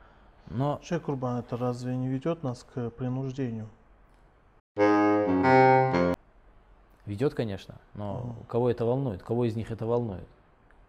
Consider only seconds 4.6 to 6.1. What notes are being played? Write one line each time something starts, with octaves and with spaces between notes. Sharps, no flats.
G#2
F#2
C3
F2